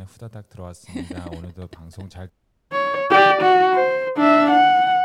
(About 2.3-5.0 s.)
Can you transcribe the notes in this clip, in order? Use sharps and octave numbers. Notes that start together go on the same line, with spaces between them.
C#5
G4 D5
F#4
C5
D4 E5
F#5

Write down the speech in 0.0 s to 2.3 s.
후다닥 들어왔습니다. 오늘도 방송 잘